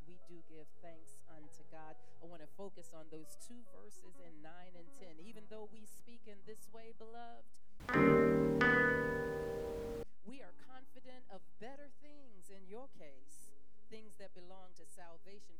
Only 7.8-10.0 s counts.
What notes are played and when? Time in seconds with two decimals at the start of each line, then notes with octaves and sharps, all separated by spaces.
7.89 B3
7.94 D#3 G3 A#3 C4 C#4
8.61 B3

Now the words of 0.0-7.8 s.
We do give thanks unto God. I want to focus on those two verses in 9 and 10. Even though we speak in this way, beloved,